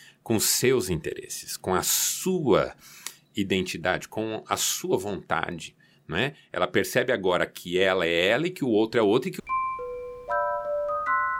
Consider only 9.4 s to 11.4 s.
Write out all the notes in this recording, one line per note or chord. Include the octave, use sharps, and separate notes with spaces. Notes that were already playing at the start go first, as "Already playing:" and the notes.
C6 D7
B4
D5 F5 B5 E6 G6
D5
D#6
C6 E6 F#6 B6